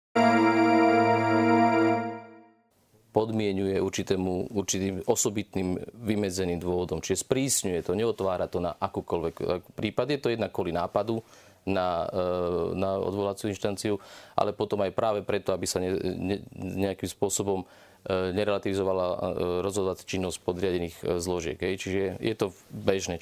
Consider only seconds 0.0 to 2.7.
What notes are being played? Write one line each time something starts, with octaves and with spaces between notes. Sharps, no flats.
A2 A#3 E4 F5 A#5 D7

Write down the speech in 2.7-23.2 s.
podmienuje určitému, určitým osobitným vymedzeným dôvodom. Čiže sprísňuje to, neotvára to na akúkoľvek prípad. Je to jednak kvôli nápadu, na, e, na odvolaciu inštanciu, ale potom aj práve preto, aby sa ne, ne, nejakým spôsobom nerelativizovala e, rozhodovať činnosť podriadených e, zložiek. Čiže je to bežné.